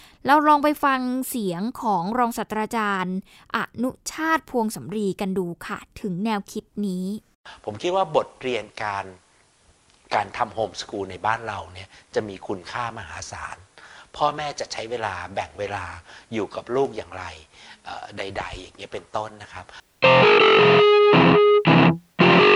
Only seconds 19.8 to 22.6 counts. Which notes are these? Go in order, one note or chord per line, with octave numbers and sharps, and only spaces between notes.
F2 C3 C5
G#4 A#4
G4 A4
F2 C3 G#4
F2 C3 E3
F2 C3 E3
F#2 C#3 F3 F4 G4
F#4 G#4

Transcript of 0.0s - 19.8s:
เราลองไปฟังเสียงของรองศาสตราจารย์อนุชาติพวงสำรีกันดูค่ะ ถึงแนวคิดนี้ผมคิดว่าบทเรียนการการทำโฮมสกูลในบ้านเราเนี่ยจะมีคุณค่ามหาศาลพ่อแม่จะใช้เวลาแบ่งเวลาอยู่กับลูกอย่างไรใดๆอย่างเงี้ยเป็นต้นนะครับ